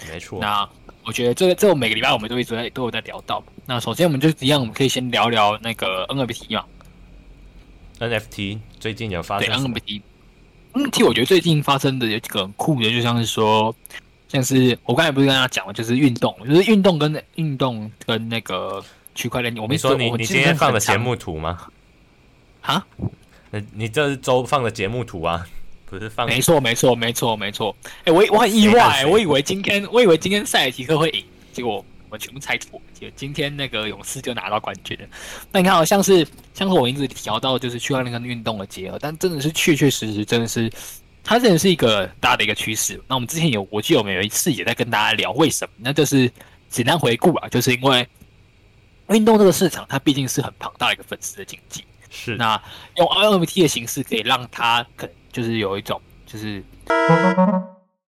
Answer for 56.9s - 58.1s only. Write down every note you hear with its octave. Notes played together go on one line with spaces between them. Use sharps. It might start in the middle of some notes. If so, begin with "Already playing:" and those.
Already playing: E4 A#4 E5
E3
F#3
F#3
G#3
F#3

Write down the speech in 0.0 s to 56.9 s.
没错。那我觉得这个这个每个礼拜我们都一直在都有在聊到。那首先我们就一样，我们可以先聊聊那个 NFT 嘛，NFT 最近有发生 NFT？NFT 我觉得最近发生的有几个很酷的，就像是说，像是我刚才不是跟他讲了，就是运动，就是运动跟运动跟那个区块链。我没说你你今天放的节目图吗？啊？你你这是周放的节目图啊？不是放？没错没错没错没错。哎、欸，我我很意外，我以为今天我以为今天塞尔提克会赢，结果。我们全部猜错，就今天那个勇士就拿到冠军了。那你看，好像是像是我一直调到，就是区块链跟运动的结合，但真的是确确实实，真的是它真的是一个大的一个趋势。那我们之前有，我记得我们有一次也在跟大家聊为什么，那就是简单回顾啊，就是因为运动这个市场，它毕竟是很庞大的一个粉丝的经济。是，那 用 NFT 的形式可以让它可能就是有一种就是